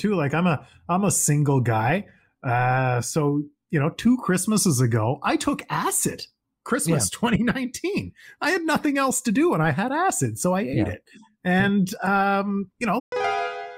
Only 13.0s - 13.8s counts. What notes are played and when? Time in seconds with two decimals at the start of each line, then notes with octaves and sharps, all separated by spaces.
13.12 B4
13.16 G#4
13.20 G5
13.24 F5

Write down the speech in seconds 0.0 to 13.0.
too. Like I'm a I'm a single guy, uh, so you know, two Christmases ago, I took acid. Christmas yeah. 2019. I had nothing else to do and I had acid, so I ate yeah. it. And um, you know,